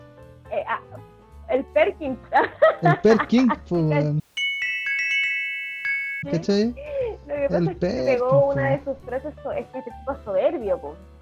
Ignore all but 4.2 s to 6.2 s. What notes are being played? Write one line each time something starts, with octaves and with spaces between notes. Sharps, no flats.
C#7 F#7
B6 E7
G#6 C#7
B6 E7
C#7 F#7
B6 E7
G#6 C#7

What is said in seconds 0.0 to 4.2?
Eh, ah, el Perkins. El Perkin, po, weón.